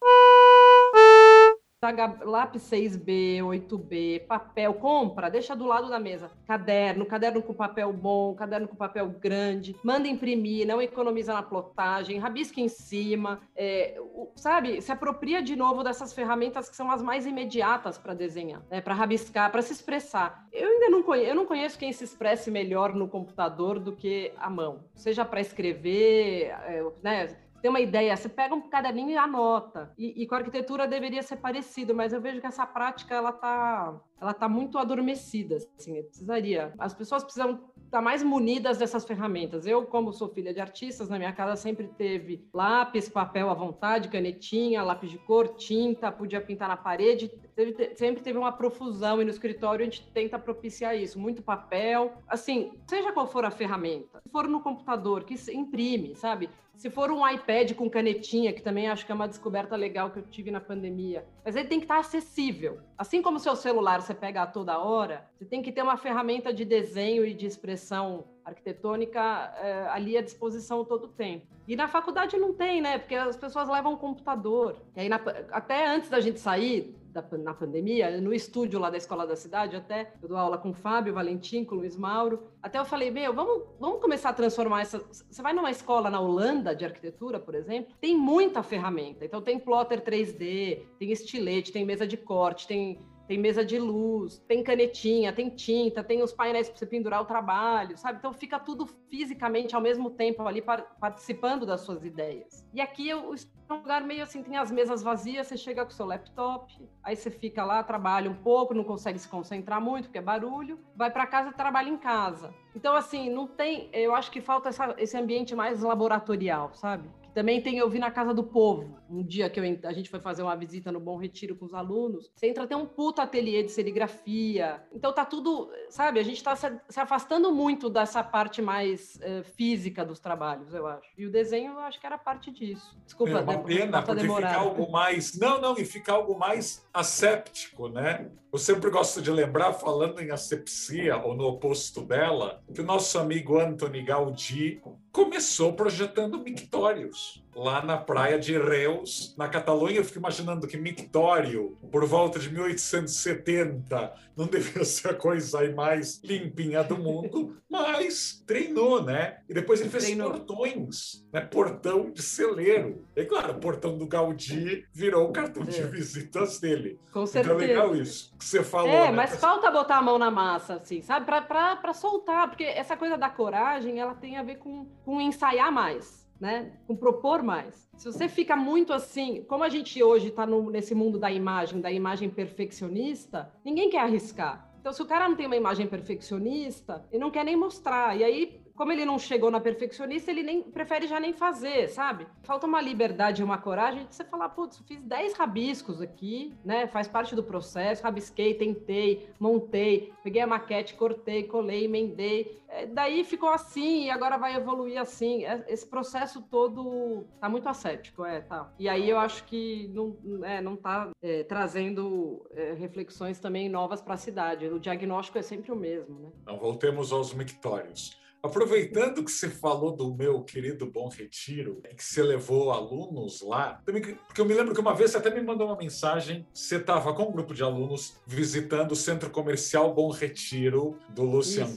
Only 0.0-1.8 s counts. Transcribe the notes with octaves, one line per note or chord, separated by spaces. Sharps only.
B4
A4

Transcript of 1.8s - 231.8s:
H, lápis 6B, 8B, papel, compra, deixa do lado da mesa. Caderno, caderno com papel bom, caderno com papel grande, manda imprimir, não economiza na plotagem, rabisca em cima, é, sabe? Se apropria de novo dessas ferramentas que são as mais imediatas para desenhar, né? para rabiscar, para se expressar. Eu ainda não conheço, eu não conheço quem se expresse melhor no computador do que a mão, seja para escrever, é, né? Tem uma ideia, você pega um caderninho e anota. E, e, com a arquitetura deveria ser parecido, mas eu vejo que essa prática ela tá, ela tá muito adormecida, assim, precisaria. As pessoas precisam estar tá mais munidas dessas ferramentas. Eu, como sou filha de artistas, na minha casa sempre teve lápis, papel à vontade, canetinha, lápis de cor, tinta, podia pintar na parede. Teve, sempre teve uma profusão e no escritório a gente tenta propiciar isso, muito papel. Assim, seja qual for a ferramenta, se for no computador, que imprime, sabe? Se for um iPad com canetinha, que também acho que é uma descoberta legal que eu tive na pandemia, mas ele tem que estar acessível. Assim como o seu celular você pega a toda hora, você tem que ter uma ferramenta de desenho e de expressão arquitetônica é, ali à disposição todo o tempo. E na faculdade não tem, né? Porque as pessoas levam um computador. E aí, na, até antes da gente sair da, na pandemia, no estúdio lá da Escola da Cidade, até eu dou aula com o Fábio Valentim, com o Luiz Mauro. Até eu falei, meu, vamos, vamos começar a transformar essa. Você vai numa escola na Holanda de arquitetura, por exemplo, tem muita ferramenta. Então tem plotter 3D, tem estilete, tem mesa de corte, tem tem mesa de luz, tem canetinha, tem tinta, tem os painéis para você pendurar o trabalho, sabe? Então fica tudo fisicamente ao mesmo tempo ali participando das suas ideias. E aqui eu é um lugar meio assim, tem as mesas vazias, você chega com o seu laptop, aí você fica lá, trabalha um pouco, não consegue se concentrar muito, porque é barulho, vai para casa e trabalha em casa. Então, assim, não tem. Eu acho que falta essa, esse ambiente mais laboratorial, sabe? Também tem Eu Vi na Casa do Povo. Um dia que eu, a gente foi fazer uma visita no Bom Retiro com os alunos, você entra tem um puta ateliê de serigrafia. Então tá tudo, sabe? A gente está se, se, afastando muito dessa parte mais uh, física dos trabalhos, eu acho. E o desenho, eu acho que era parte disso. Desculpa, é uma pena, porque fica algo mais. Não, não, e fica algo mais asséptico, né? Eu sempre gosto de lembrar, falando em asepsia, ou no oposto dela, que o nosso amigo Anthony Gaudí começou projetando mictórios lá na praia de Reus, na Catalunha. Eu fico imaginando que mictório, por volta de 1870, não devia ser a coisa aí mais limpinha do mundo, mas treinou, né? E depois ele fez treinou. portões, né? Portão de celeiro. E claro, o portão do Gaudí virou o cartão é. de visitas dele. Com certeza. Então é legal isso que você falou. É, né? mas falta botar a mão na massa, assim, sabe? Para soltar, porque essa coisa da coragem, ela tem a ver com, com ensaiar mais né? Com propor mais. Se você fica muito assim, como a gente hoje está nesse mundo da imagem, da imagem perfeccionista, ninguém quer arriscar. Então, se o cara não tem uma imagem perfeccionista, ele não quer nem mostrar. E aí como ele não chegou na perfeccionista, ele nem prefere já nem fazer, sabe? Falta uma liberdade e uma coragem de você falar, putz, fiz 10 rabiscos aqui, né? Faz parte do processo, rabisquei, tentei, montei, peguei a maquete, cortei, colei, emendei. É, daí ficou assim e agora vai evoluir assim. É, esse processo todo tá muito ascético, é, tá. E aí eu acho que não, é, não tá é, trazendo é, reflexões também novas para a cidade. O diagnóstico é sempre o mesmo, né? Então, voltemos aos mictórios. Aproveitando que você falou do meu querido Bom Retiro, que você levou alunos lá, porque eu me lembro que uma vez você até me mandou uma mensagem, você estava com um grupo de alunos visitando o Centro Comercial Bom Retiro, do Lucian Isso.